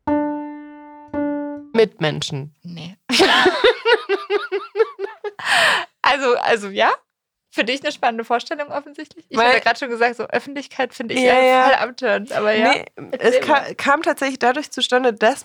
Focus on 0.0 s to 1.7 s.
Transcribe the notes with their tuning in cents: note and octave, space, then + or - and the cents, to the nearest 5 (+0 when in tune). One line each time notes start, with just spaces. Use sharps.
D4 +10
D4 -20